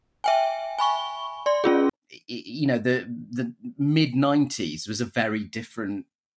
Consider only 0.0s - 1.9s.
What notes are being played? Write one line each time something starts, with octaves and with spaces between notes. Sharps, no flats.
E5 G5 G#5
G#5 B5 C#6 G7
D5 C6
C#4 F4 G#4